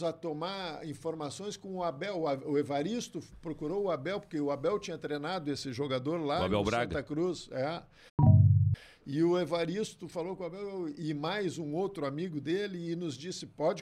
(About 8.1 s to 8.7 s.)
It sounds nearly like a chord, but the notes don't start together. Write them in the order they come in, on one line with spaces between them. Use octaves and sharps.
D3 A#2 G2